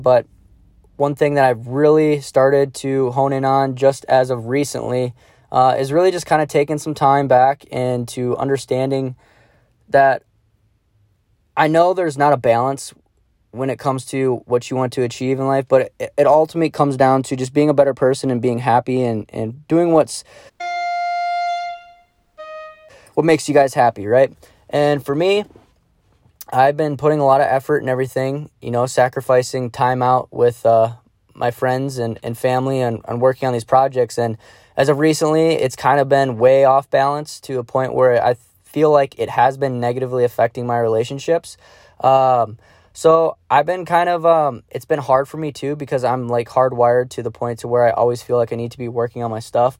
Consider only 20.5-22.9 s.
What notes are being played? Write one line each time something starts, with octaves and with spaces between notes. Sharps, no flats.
F5
D#5